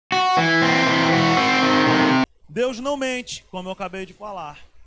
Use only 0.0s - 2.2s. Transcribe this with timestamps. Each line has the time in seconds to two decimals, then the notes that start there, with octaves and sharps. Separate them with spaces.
0.12 F#4
0.37 E3
0.62 C4
0.86 E3
1.12 F#4
1.37 C4
1.63 D#3
1.86 C3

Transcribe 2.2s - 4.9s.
Deus não mente, como eu acabei de falar.